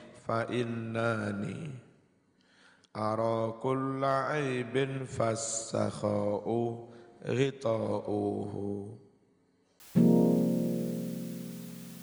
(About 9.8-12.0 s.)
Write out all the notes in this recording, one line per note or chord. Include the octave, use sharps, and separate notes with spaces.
C3 F3 G3 G#3 A#3 D#4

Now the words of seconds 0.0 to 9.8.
فإنني أرى كل عيب فالسخاء غطاؤه.